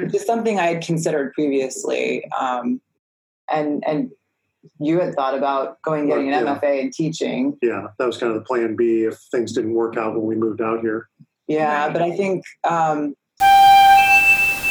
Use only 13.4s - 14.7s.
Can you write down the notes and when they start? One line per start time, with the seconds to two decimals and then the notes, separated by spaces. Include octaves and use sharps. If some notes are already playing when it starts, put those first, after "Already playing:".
13.41 G5
13.97 E7